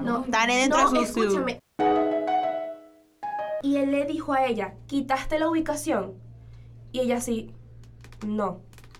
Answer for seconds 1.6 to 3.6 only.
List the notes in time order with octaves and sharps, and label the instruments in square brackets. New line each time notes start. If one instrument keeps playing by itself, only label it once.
[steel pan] D#4 G#4 B4 [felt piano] F#5
[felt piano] E5
E5
F#5
E5
G#5
D#5